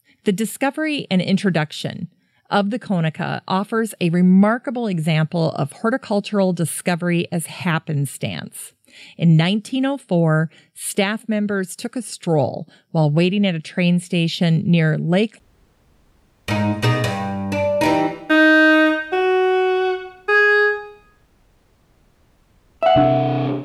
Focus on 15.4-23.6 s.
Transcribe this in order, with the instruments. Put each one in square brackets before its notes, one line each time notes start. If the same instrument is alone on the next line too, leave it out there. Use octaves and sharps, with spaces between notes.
[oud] G#2 D#4
B2 D#4 G#4
G2
D4
E3 G3 D#4
[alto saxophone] D#4
F#4
G#4
[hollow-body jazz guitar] E5 F#5
[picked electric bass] C3 D4